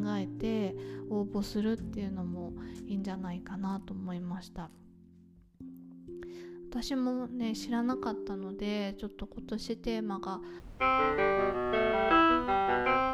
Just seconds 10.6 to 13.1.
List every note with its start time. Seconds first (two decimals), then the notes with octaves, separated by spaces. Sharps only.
10.80 C4
10.98 D3
11.18 G3
11.36 B2
11.54 B2
11.73 A3
11.92 G3
12.11 E4
12.29 B3
12.48 G3
12.67 B2
12.86 C4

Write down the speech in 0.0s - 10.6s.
えて応募するっていうのもいいんじゃないかなと思いました。私もね知らなかったのでちょっと今年テーマが